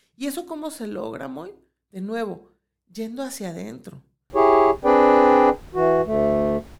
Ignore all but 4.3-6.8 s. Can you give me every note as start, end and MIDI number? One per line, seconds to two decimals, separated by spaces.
4.35 4.70 64
4.35 4.70 67
4.35 4.70 68
4.35 4.70 73
4.85 5.49 60
4.85 5.49 62
4.85 5.49 68
4.85 5.49 71
4.85 5.49 74
4.85 5.49 79
5.75 6.01 52
5.75 6.01 66
6.06 6.57 38
6.06 6.57 57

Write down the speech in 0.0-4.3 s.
¿y eso cómo se logra, Moy? De nuevo, yendo hacia adentro,